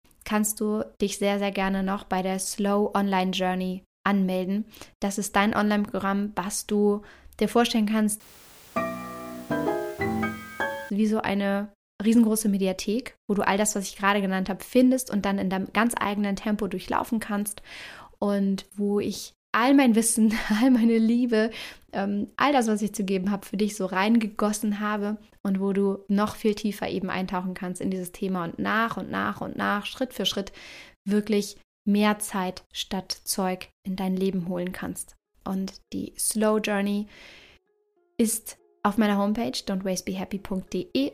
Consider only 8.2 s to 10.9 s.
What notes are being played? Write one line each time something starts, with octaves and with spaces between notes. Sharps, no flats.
B1 E5 D6 A#6 D7
E2 D#3 D4 E5 B5 G6
F4 G#4 D#5 E5 G#5
F1 A2 G4 B6
D#6 G6 C#7
C#5 A5 G6 G#6